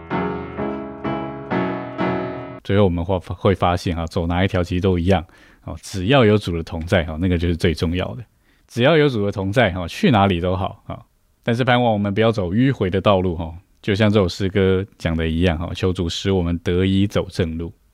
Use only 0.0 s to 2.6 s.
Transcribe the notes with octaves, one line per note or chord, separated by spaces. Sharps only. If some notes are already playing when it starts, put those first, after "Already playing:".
Already playing: E2
E2 C#3 F#3
C#2 C#3 G#3 E4
C#2 C#3 G#3 E4
B2 F#3 C#4 E4
B2 F#3 C#4 E4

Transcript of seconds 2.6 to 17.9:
最后我们会会发现哈，走哪一条其实都一样哦，只要有主的同在哈，那个就是最重要的。只要有主的同在哈，去哪里都好啊。但是盼望我们不要走迂回的道路哈，就像这首诗歌讲的一样哈，求主使我们得以走正路。